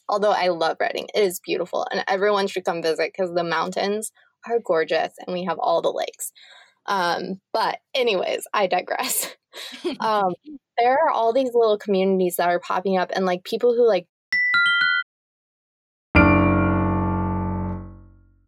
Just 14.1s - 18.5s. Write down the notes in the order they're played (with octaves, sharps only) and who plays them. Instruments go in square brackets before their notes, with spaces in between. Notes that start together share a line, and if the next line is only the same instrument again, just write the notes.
[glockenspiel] B6
F6
G7
F#6
[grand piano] F#1 D4 F6 D7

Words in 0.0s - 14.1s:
Although I love Redding, it is beautiful, and everyone should come visit because the mountains are gorgeous, and we have all the lakes. Um, but anyways, I digress. um, there are all these little communities that are popping up, and like people who like